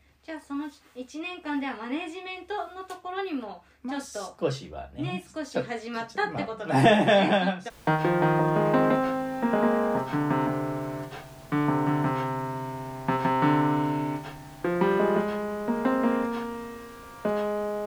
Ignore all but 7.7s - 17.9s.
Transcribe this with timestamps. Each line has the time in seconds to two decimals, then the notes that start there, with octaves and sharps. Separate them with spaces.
7.87 D#3
8.05 F3
8.22 D#3
8.39 D#3
8.56 G#3
8.74 C4
8.90 C4
9.42 A#3
9.53 G#3
9.63 A#3
9.95 C3
10.13 D3
10.30 C3
10.47 C3
11.52 D3
11.68 C3
11.87 D3
12.04 C3
13.08 C3
13.25 C3
13.42 D3
14.64 F3
14.81 G3
14.99 G#3
15.16 G#3
15.68 A#3
15.85 C4
16.03 A#3
17.25 G#3